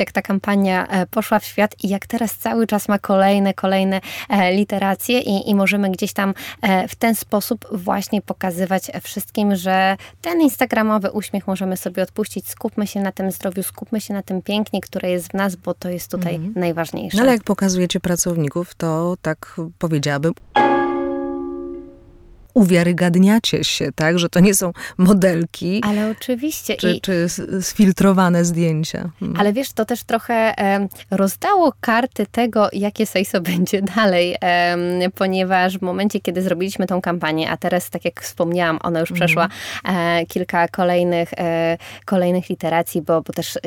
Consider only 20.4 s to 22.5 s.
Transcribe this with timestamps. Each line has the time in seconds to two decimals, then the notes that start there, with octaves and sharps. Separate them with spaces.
20.56 C#4 D4 F4 G#4 C#5 G#5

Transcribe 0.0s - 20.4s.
jak ta kampania poszła w świat i jak teraz cały czas ma kolejne, kolejne literacje i, i możemy gdzieś tam w ten sposób właśnie pokazywać wszystkim, że ten instagramowy uśmiech możemy sobie odpuścić, skupmy się na tym zdrowiu, skupmy się na tym pięknie, które jest w nas, bo to jest tutaj najważniejsze. No ale jak pokazujecie pracowników, to tak powiedziałabym,